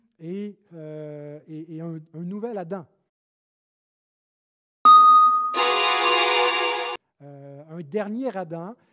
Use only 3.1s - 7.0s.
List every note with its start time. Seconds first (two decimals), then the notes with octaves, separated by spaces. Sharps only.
4.85 D#6
5.54 F4 F#4 G#4 B4 A#5 D6